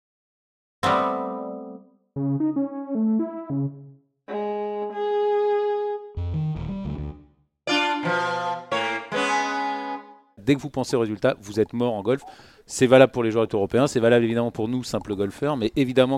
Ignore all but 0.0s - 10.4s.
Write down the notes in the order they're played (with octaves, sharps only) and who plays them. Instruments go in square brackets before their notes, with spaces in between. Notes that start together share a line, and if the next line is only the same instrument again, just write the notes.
[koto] G3 A3 B3 C4
[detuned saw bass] C#3
D#4
C#4
A3
E4
C#3
[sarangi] G#3
G#4
[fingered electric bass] F2
D#3
D#1
G3
D2
D2
[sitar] D4 F4 D5
B2 F3
A2 A#3 C#5
G#3 B3 C#4